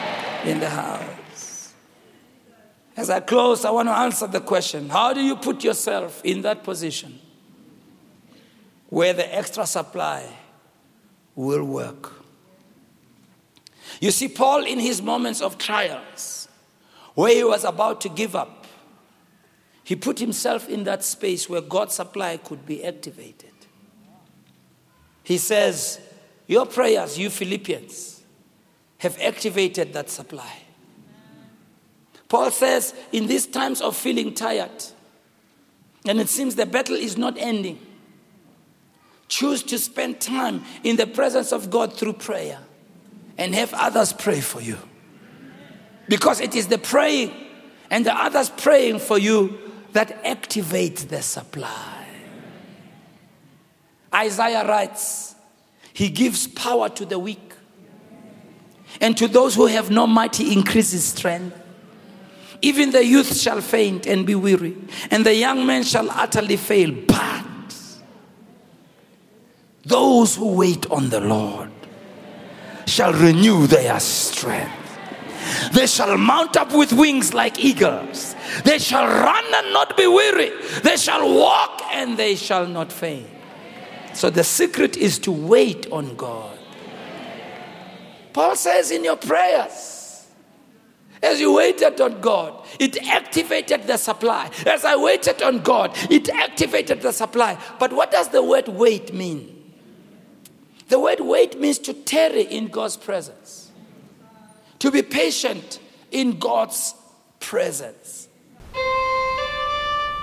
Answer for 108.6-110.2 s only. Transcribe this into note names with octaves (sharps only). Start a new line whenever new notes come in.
C5
D5
D5